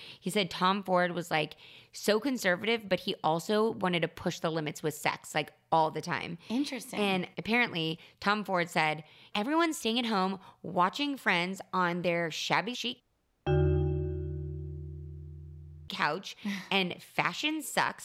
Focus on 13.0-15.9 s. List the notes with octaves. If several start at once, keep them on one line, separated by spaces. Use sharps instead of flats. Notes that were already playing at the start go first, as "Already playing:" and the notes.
E2 D3 D#4 F#4